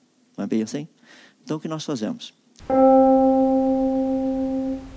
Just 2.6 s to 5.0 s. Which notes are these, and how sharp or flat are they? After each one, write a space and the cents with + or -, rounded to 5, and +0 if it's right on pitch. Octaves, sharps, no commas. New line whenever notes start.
C4 +20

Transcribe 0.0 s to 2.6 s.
Não é bem assim? Então o que nós fazemos?